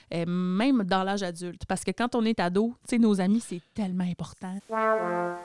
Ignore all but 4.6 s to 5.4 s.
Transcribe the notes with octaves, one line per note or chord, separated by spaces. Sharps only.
A3
F3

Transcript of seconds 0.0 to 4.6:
euh, même dans l'âge adulte. Parce que quand on est ado, tu sais, nos amis, c'est tellement important.